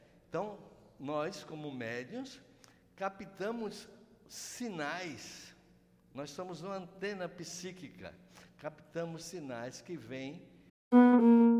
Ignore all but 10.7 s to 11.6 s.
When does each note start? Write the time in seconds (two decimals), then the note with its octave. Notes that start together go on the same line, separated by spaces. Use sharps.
10.93 B3
11.22 A#3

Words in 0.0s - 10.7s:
Então, nós, como médiums, captamos sinais Nós somos uma antena psíquica, captamos sinais que vêm